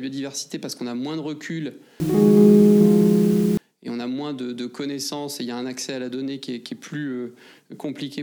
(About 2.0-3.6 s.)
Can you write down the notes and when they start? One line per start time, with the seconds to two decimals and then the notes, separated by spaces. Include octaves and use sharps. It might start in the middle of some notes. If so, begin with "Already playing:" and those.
Already playing: D#3 F3 D#4 F4
2.09 F#4
2.13 G#3 G#4
2.37 G#3 G#4
2.81 F3 F4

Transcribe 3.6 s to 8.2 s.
et on a moins de, connaissances et il y a un accès à la donnée qui est, plus euh, compliqué